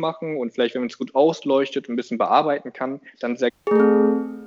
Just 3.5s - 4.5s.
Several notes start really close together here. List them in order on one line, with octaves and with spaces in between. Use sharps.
G#4 A3 A4 C4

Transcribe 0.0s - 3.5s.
machen und vielleicht, wenn man es gut ausleuchtet und ein bisschen bearbeiten kann, dann sehr